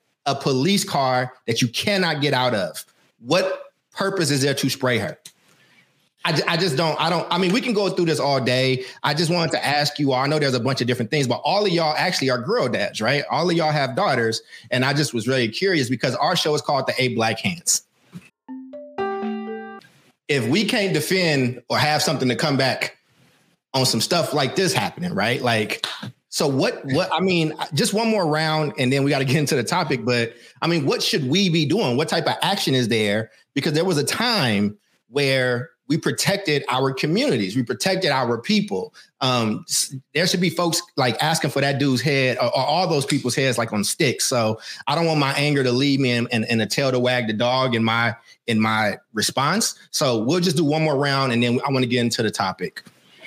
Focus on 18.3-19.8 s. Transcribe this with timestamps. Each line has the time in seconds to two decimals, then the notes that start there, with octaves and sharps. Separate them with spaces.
18.48 C4
18.73 D5
18.98 A3 G4
19.22 A3
19.47 A4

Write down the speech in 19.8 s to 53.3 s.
If we can't defend or have something to come back on some stuff like this happening, right? Like, so what, what, I mean, just one more round and then we got to get into the topic, but I mean, what should we be doing? What type of action is there? Because there was a time where we protected our communities. We protected our people. Um, there should be folks like asking for that dude's head or, or, all those people's heads like on sticks. So I don't want my anger to lead me and, and, and a tail to wag the dog in my in my response. So we'll just do one more round and then I want to get into the topic.